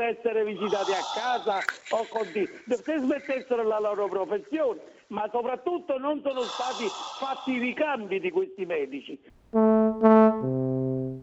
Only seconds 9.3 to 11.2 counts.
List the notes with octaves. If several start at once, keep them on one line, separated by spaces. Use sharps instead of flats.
A3
A3
C3